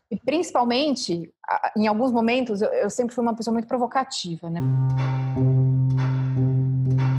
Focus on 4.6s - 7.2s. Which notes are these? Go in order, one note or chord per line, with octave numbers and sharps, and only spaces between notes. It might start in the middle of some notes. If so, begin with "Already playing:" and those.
Already playing: C3
C3
C3
C3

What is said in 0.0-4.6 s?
E principalmente, em alguns momentos, eu, eu, sempre fui uma pessoa muito provocativa, né?